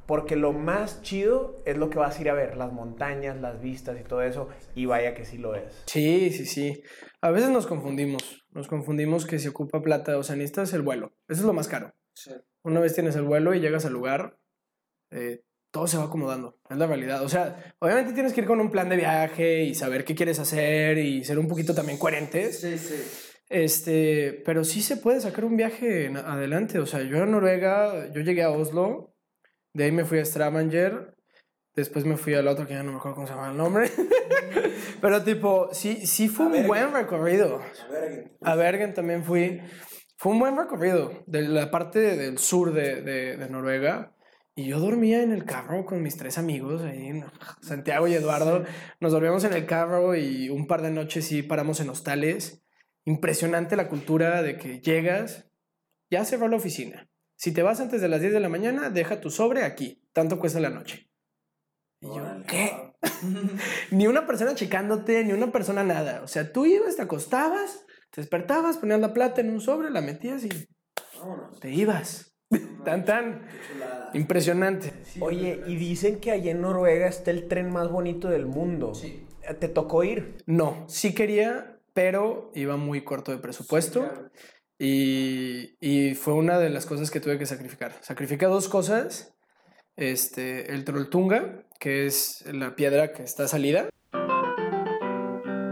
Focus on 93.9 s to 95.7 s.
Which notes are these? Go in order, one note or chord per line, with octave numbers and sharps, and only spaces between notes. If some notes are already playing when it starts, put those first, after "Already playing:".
C2 C3 F3 D5
C5
B4
G2 F3 A4
G4
A4
C2 B2 G3 B4
C2 C3 G3